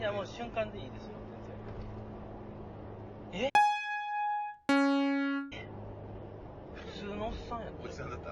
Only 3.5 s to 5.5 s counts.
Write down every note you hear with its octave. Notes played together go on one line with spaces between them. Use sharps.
G#5
C#4